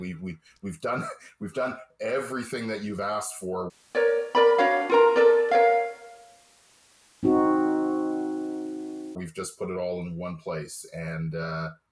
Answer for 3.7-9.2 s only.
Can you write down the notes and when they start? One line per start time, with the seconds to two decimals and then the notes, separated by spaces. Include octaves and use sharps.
3.95 A#4 C#5 D5
4.35 A#4 D5 B5
4.58 D4 F#4 C#5 F5
4.90 F4 A#4 A#5
5.16 A4 A#4 D5
5.51 A#4 C#5 F5
7.23 C4 D#4 F#4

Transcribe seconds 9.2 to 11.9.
We've just put it all in one place, and uh,